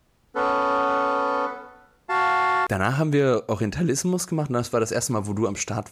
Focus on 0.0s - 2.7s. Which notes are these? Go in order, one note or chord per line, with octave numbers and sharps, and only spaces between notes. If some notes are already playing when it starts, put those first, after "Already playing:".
B3 C#4 A4 B4
F#4 F5 A5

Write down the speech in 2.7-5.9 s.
Danach haben wir Orientalismus gemacht und das war das erste Mal, wo du am Start